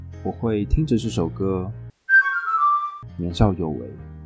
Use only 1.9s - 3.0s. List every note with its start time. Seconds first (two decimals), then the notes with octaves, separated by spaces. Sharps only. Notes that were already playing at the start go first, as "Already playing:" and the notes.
2.09 G6
2.21 C#6
2.33 F6
2.45 E6
2.57 D6